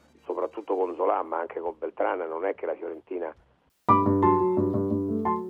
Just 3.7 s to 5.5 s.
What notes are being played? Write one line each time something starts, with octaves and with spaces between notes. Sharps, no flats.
G2 B5 D6
G2
F#3 A5 C6
F#3
G2
G2
G2
A3
F#3 A5 C6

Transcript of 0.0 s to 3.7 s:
soprattutto con Zola ma anche con Beltrana non è che la Fiorentina